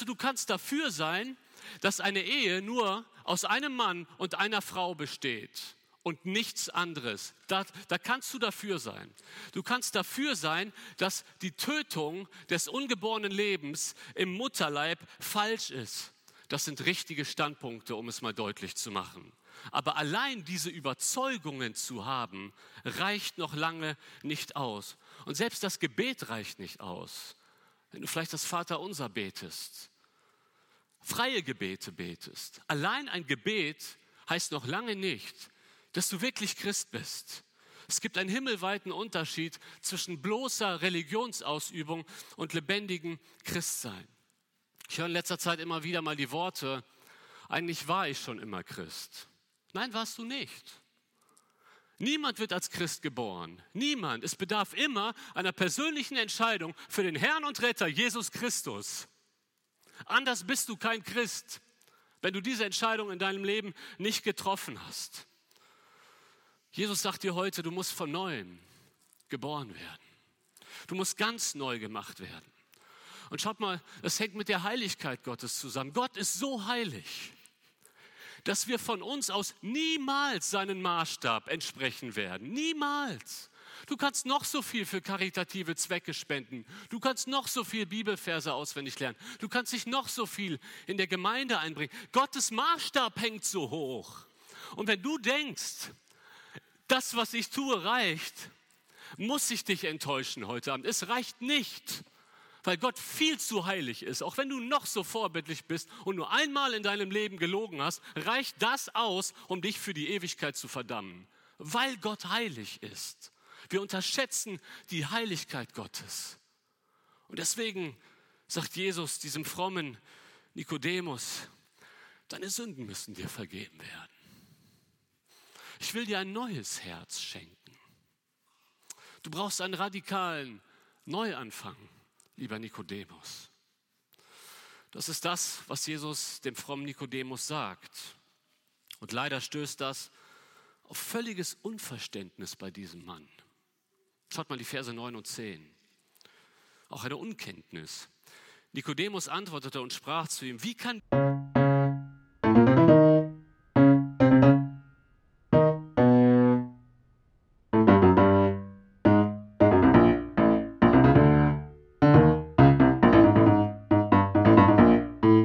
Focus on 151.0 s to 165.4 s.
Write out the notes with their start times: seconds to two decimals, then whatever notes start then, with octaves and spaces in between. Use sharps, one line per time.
151.12 C#3 C#4
151.55 C#3 C#4
152.44 A2 A3
152.55 A#2 A#3
152.67 C3 C4
152.77 E3 E4
152.88 D#3 D#4
153.76 C#3 C#4
154.20 C3 C4
154.31 C3 C4
154.42 C#3 C#4
155.53 D#3 D#4
155.97 B2 B3
157.73 A2 A3
157.87 G2 G3
158.02 F#2 F#3
158.17 G2 G3
159.05 G#2 G#3
159.60 G#2 G#3
159.71 F#2 F#3
159.82 C2 C3
159.94 A#1 A#2
160.37 A1 A2
160.82 A#1 A#2
160.93 C2 C3
161.04 C#2 C#3
161.15 D2 D3
162.02 D3
162.14 D#2 D#3
162.58 C#2 C#3
162.80 C2 C3
163.03 A#1 A#2
163.13 A1 A2
163.24 G#2
163.35 A1 A2
163.46 G#2
163.91 G#2
164.12 G2
164.35 G#2
164.45 A1 A2
164.57 G2
164.68 G#2
164.78 A#1 A#2
165.23 A2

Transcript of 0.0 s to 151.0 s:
du kannst dafür sein, dass eine Ehe nur aus einem Mann und einer Frau besteht und nichts anderes. Da, da kannst du dafür sein. Du kannst dafür sein, dass die Tötung des ungeborenen Lebens im Mutterleib falsch ist. Das sind richtige Standpunkte, um es mal deutlich zu machen. Aber allein diese Überzeugungen zu haben, reicht noch lange nicht aus. Und selbst das Gebet reicht nicht aus. Wenn du vielleicht das Vaterunser betest, freie Gebete betest. Allein ein Gebet heißt noch lange nicht, dass du wirklich Christ bist. Es gibt einen himmelweiten Unterschied zwischen bloßer Religionsausübung und lebendigem Christsein. Ich höre in letzter Zeit immer wieder mal die Worte, eigentlich war ich schon immer Christ. Nein, warst du nicht. Niemand wird als Christ geboren. Niemand. Es bedarf immer einer persönlichen Entscheidung für den Herrn und Retter Jesus Christus. Anders bist du kein Christ, wenn du diese Entscheidung in deinem Leben nicht getroffen hast. Jesus sagt dir heute, du musst von neuem geboren werden. Du musst ganz neu gemacht werden. Und schaut mal, das hängt mit der Heiligkeit Gottes zusammen. Gott ist so heilig, dass wir von uns aus niemals seinen Maßstab entsprechen werden. Niemals. Du kannst noch so viel für karitative Zwecke spenden. Du kannst noch so viel Bibelverse auswendig lernen. Du kannst dich noch so viel in der Gemeinde einbringen. Gottes Maßstab hängt so hoch. Und wenn du denkst, das, was ich tue, reicht, muss ich dich enttäuschen heute Abend. Es reicht nicht, weil Gott viel zu heilig ist. Auch wenn du noch so vorbildlich bist und nur einmal in deinem Leben gelogen hast, reicht das aus, um dich für die Ewigkeit zu verdammen, weil Gott heilig ist. Wir unterschätzen die Heiligkeit Gottes. Und deswegen sagt Jesus diesem frommen Nikodemus, deine Sünden müssen dir vergeben werden. Ich will dir ein neues Herz schenken. Du brauchst einen radikalen Neuanfang, lieber Nikodemus. Das ist das, was Jesus dem frommen Nikodemus sagt. Und leider stößt das auf völliges Unverständnis bei diesem Mann. Schaut mal die Verse 9 und 10. Auch eine Unkenntnis. Nikodemus antwortete und sprach zu ihm, wie kann